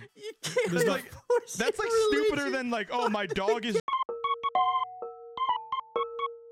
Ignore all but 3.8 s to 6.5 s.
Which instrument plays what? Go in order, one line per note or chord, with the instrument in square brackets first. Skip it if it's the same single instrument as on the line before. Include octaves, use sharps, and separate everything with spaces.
[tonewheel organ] C#6
C6
[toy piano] A#4
[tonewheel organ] C#6
C#6
[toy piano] F#5 [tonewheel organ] C6
[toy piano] A#4
[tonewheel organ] C6
[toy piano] A5 [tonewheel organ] B5
[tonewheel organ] C6
[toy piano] A#4 [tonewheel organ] C#6
[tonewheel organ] C#6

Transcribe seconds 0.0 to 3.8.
You can't There's like- force That's like your stupider than like, oh, my dog is